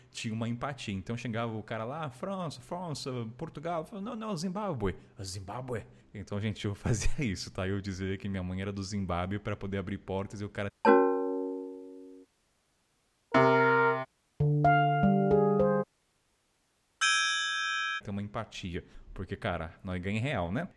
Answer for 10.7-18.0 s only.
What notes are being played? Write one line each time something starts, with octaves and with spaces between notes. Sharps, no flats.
C#4 F#4 A#4 C#5 A5
C3 A#4
D3
F5
G3
G#4
C5
E6 G6 G#6 D7 D#7 G7